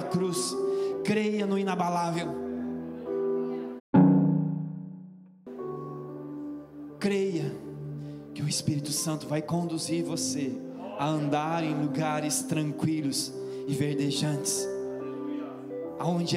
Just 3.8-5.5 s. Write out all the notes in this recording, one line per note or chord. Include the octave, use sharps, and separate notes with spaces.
D#3 F#3 C#4 D4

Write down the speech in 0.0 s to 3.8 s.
cruz. Creia no inabalável.